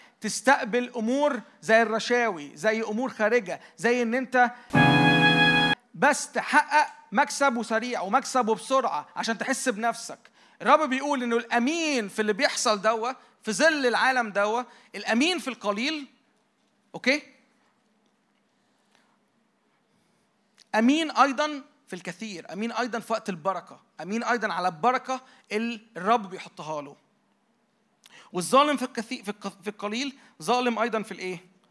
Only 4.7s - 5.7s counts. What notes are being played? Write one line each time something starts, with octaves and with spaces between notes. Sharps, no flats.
C#2 C#3 E3 B3 D4 G#5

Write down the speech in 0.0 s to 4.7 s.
تستقبل أمور زي الرشاوي زي أمور خارجة زي إن أنت